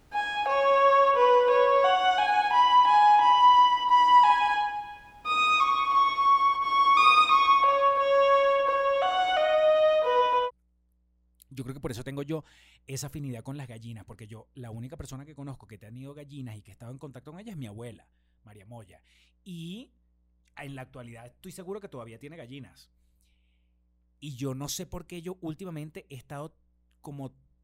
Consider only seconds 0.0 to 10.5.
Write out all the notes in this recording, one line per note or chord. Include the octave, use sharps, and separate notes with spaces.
G#5
C#5
B4
C#5
F#5
G#5
B5
G#5
B5
B5
G#5
D#6
C#6
C#6
C#6
D#6
C#6
C#5
C#5
C#5
F#5
D#5
B4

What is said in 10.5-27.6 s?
Yo creo que por eso tengo yo esa afinidad con las gallinas, porque yo, la única persona que conozco que ha tenido gallinas y que he estado en contacto con ella es mi abuela, María Moya. Y en la actualidad estoy seguro que todavía tiene gallinas. Y yo no sé por qué yo últimamente he estado como,